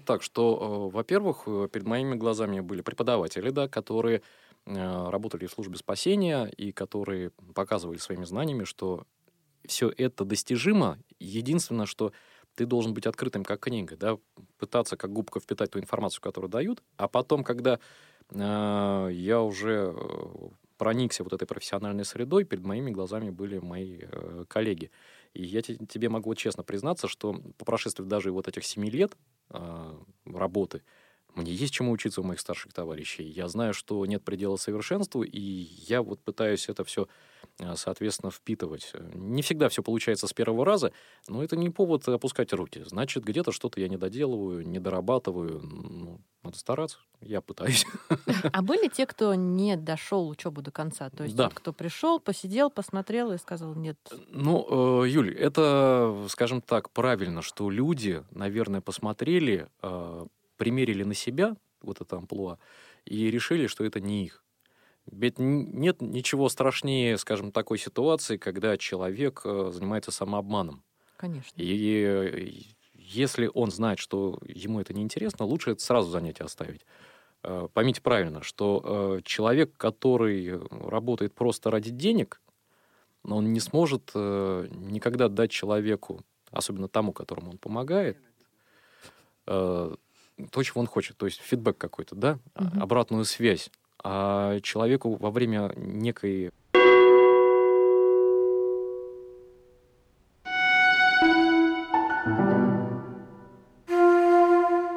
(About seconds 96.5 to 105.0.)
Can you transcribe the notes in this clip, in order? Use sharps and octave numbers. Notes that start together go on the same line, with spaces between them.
F#4 B4
F#5
E4
A5
F#6
A2
G3
B2
F4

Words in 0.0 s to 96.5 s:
так, что, э, во-первых, э, перед моими глазами были преподаватели, да, которые работали в службе спасения и которые показывали своими знаниями, что все это достижимо. Единственное, что ты должен быть открытым как книга, да, пытаться как губка впитать ту информацию, которую дают, а потом, когда э, я уже э, проникся вот этой профессиональной средой, перед моими глазами были мои э, коллеги. И я те- тебе могу честно признаться, что по прошествии даже вот этих семи лет э, работы, мне есть чему учиться у моих старших товарищей. Я знаю, что нет предела совершенству, и я вот пытаюсь это все, соответственно, впитывать. Не всегда все получается с первого раза, но это не повод опускать руки. Значит, где-то что-то я не доделываю, не дорабатываю. Ну, надо стараться. Я пытаюсь. А были те, кто не дошел учебу до конца? То есть Да. вот кто пришел, посидел, посмотрел и сказал, нет, Ну, э, Юль, это, скажем так, правильно, что люди, наверное, посмотрели, э, примерили на себя вот это амплуа и решили, что это не их. Ведь нет ничего страшнее, скажем, такой ситуации, когда человек э, занимается самообманом. конечно. И если он знает, что ему это неинтересно, лучше это сразу занятие оставить. Э, Поймите правильно, что э, человек, который работает просто ради денег, но он не сможет никогда дать человеку, особенно тому, которому он помогает, то, чего он хочет, то есть фидбэк какой-то, да, Мгм. обратную связь. А человеку во время некой